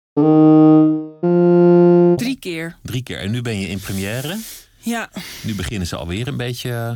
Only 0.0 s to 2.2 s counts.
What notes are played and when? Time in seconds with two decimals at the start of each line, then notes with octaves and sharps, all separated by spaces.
0.17 D3
0.23 D#3
1.23 F3